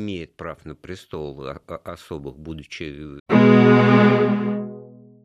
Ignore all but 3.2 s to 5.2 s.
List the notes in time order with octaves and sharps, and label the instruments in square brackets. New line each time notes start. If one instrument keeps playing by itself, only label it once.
[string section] B2 G#3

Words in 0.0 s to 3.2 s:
имеет прав на престол а, а, особых, будучи